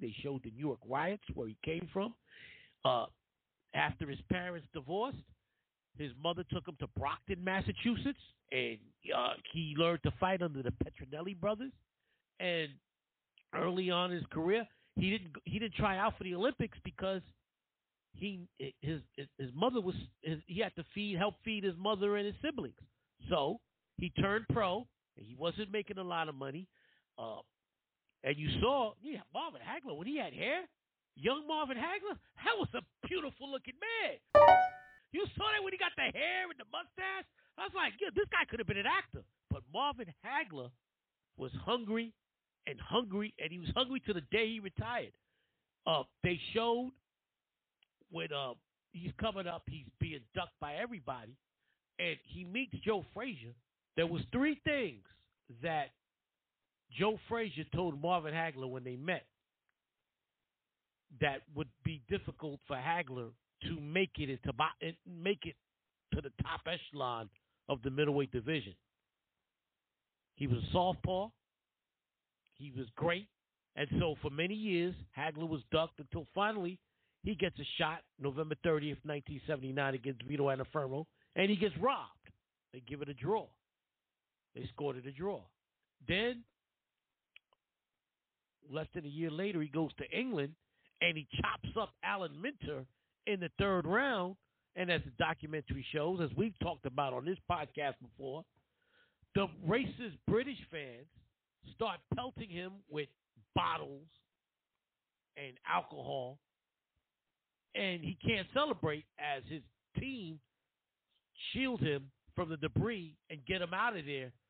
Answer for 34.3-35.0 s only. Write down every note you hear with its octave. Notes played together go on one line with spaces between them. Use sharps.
D5
A#5
F#5